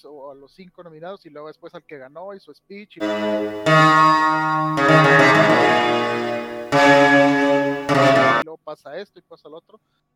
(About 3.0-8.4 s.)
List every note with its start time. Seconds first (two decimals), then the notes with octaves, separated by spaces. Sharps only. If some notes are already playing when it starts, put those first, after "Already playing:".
Already playing: G#2
3.66 D#3
4.77 C#3
4.89 D#3
5.04 C#3
5.19 C3
5.35 G#2
5.49 A#2
6.72 C#3
7.89 C#3
7.95 C3
8.16 A#2